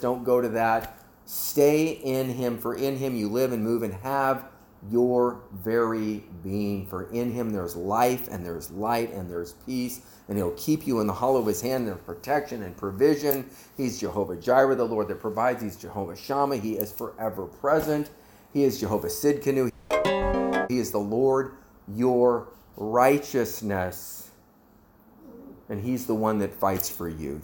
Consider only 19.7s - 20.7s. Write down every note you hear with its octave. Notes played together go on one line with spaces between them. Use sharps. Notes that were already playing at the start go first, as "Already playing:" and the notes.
D2 C5 D#5
G3 C#4 C#5 B5
F1 C#4
A#3 C4
D3 E4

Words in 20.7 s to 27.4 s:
He is the Lord your righteousness. And he's the one that fights for you.